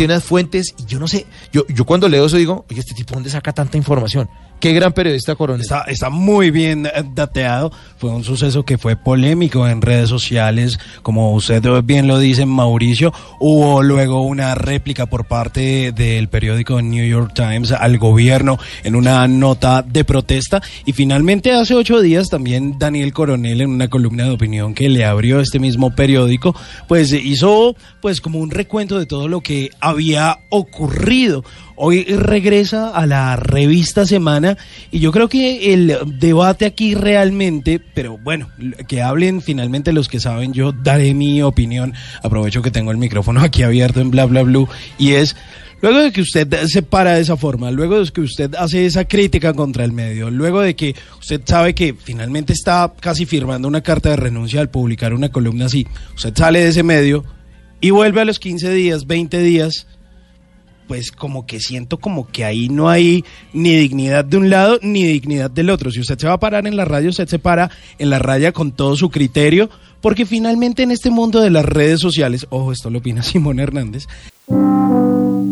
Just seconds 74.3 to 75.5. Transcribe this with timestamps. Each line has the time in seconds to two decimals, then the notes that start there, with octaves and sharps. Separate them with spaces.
74.50 B2 G3 C4 D4
74.89 B3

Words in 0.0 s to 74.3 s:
tiene unas fuentes. Y yo no sé, yo, yo cuando leo eso digo, oye, este tipo, ¿dónde saca tanta información? Qué gran periodista Coronel. Está, muy bien eh, dateado. Fue un suceso que fue polémico en redes sociales. Como usted bien lo dice, Mauricio, hubo luego una réplica por parte del periódico New York Times al gobierno en una nota de protesta. Y finalmente hace ocho días también Daniel Coronel en una columna de opinión que le abrió este mismo periódico, pues hizo pues como un recuento de todo lo que había ocurrido. Hoy regresa a la revista Semana y yo creo que el debate aquí realmente, pero bueno, que hablen finalmente los que saben, yo daré mi opinión, aprovecho que tengo el micrófono aquí abierto en bla bla blue y es Luego de que usted se para de esa forma, luego de que usted hace esa crítica contra el medio, luego de que usted sabe que finalmente está casi firmando una carta de renuncia al publicar una columna así, usted sale de ese medio y vuelve a los 15 días, 20 días, pues como que siento como que ahí no hay ni dignidad de un lado ni dignidad del otro. Si usted se va a parar en la radio, usted se para en la raya con todo su criterio, porque finalmente en este mundo de las redes sociales, ojo, esto lo opina Simón Hernández,